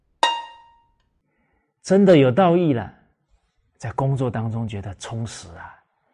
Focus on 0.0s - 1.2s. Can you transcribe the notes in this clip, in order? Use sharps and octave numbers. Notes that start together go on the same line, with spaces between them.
A#5